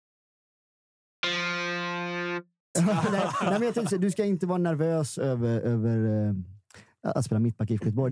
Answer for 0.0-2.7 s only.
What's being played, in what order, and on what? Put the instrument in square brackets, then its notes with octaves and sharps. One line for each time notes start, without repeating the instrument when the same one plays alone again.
[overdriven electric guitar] F3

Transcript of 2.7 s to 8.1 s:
nej, nej, men jag tänkte, du ska inte vara nervös över, över eh, att spela mittback i Göteborg.